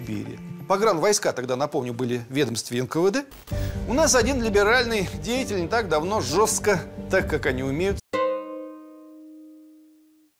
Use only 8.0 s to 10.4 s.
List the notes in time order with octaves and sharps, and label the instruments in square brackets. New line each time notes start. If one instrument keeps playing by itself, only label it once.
[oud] D#4 B4 C5